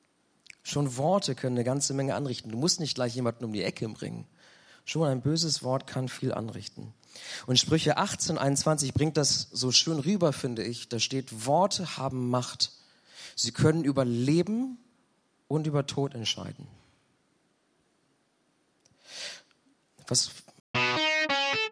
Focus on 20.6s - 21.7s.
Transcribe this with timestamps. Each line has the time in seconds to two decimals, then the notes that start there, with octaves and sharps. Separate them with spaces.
20.75 B2
20.96 D#4
21.30 C#4
21.53 A4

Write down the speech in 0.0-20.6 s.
Schon Worte können eine ganze Menge anrichten. Du musst nicht gleich jemanden um die Ecke bringen. Schon ein böses Wort kann viel anrichten. Und Sprüche 18, 21 bringt das so schön rüber, finde ich. Da steht, Worte haben Macht. Sie können über Leben und über Tod entscheiden. Was,